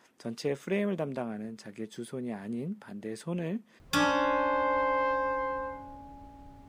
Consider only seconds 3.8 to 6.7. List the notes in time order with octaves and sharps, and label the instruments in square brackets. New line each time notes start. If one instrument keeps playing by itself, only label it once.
[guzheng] C#4 D4 [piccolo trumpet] C5